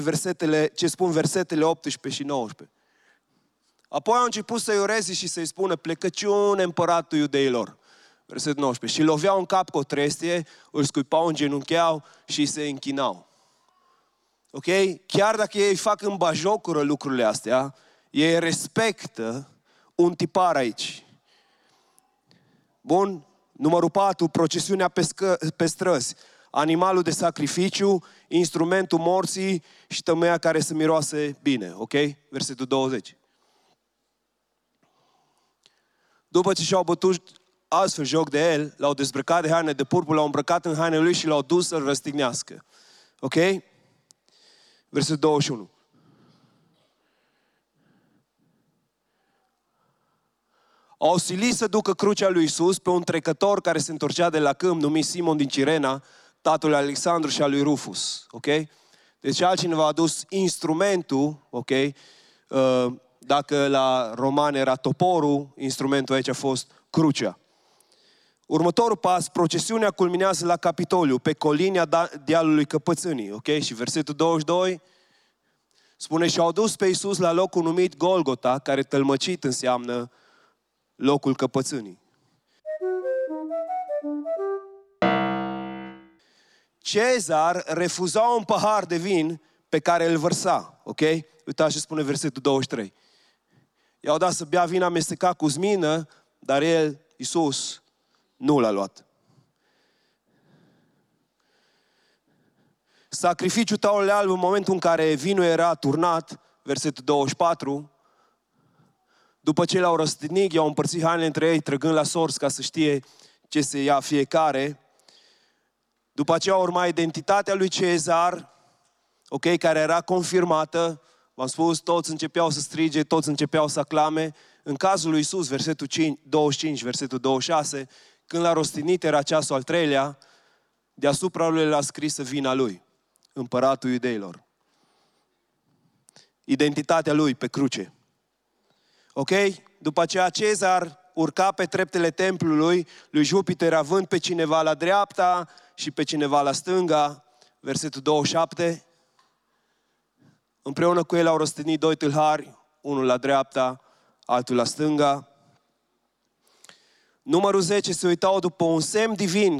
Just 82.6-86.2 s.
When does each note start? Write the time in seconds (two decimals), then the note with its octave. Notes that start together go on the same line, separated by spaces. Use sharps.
82.66 D#5
82.81 F#4
83.03 C5
83.29 D#4
83.49 E5
83.68 F#5
83.89 D5
84.03 D4
84.25 E5
84.38 G4
85.02 C2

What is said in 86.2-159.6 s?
Cezar refuza un pahar de vin pe care îl vărsa, ok? Uitați ce spune versetul 23. I-au dat să bea vin amestecat cu zmină, dar el, Iisus, nu l-a luat. sacrificiul taurului alb în momentul în care vinul era turnat, versetul 24, după ce l-au răstignit, i-au împărțit hainele între ei, trăgând la sorți ca să știe ce se ia fiecare. După aceea urma identitatea lui Cezar, ok, care era confirmată. V-am spus, toți începeau să strige, toți începeau să aclame. În cazul lui Isus, versetul 5, 25, versetul 26, când l-a rostinit, era ceasul al treilea, deasupra lui l-a scris vina lui împăratul iudeilor. Identitatea lui pe cruce. Ok? După aceea Cezar urca pe treptele templului lui Jupiter, având pe cineva la dreapta și pe cineva la stânga. Versetul 27. Împreună cu el au răstănit doi tâlhari, unul la dreapta, altul la stânga. Numărul 10 se uitau după un semn divin